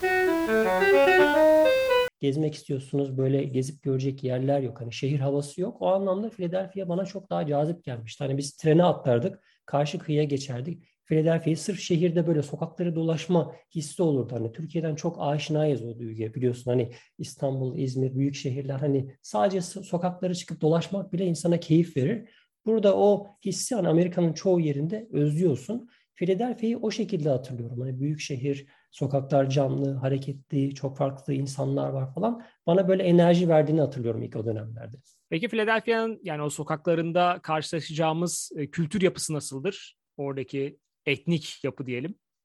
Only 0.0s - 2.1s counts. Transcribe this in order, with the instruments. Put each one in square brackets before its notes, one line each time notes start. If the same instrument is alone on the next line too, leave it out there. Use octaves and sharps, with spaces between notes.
[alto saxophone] F#4
E4
A3
F#3
G4
C#4
F#4
D4
D#4
C5
B4